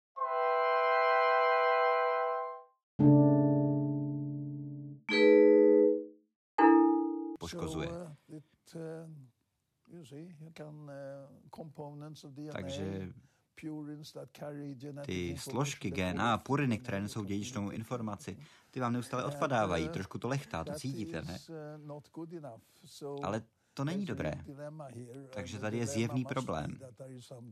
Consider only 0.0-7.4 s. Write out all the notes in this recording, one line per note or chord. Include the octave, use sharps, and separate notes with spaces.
B4 E5 G5 C6
C#3 A3 D4
A3 D#4 G#4 B4
D4 E4 A4 A#4 G#5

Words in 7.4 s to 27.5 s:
poškozuje. Takže ty složky DNA, puriny, které nesou dědičnou informaci, ty vám neustále odpadávají. Trošku to lechtá, to cítíte, ne? Ale to není dobré. Takže tady je zjevný problém.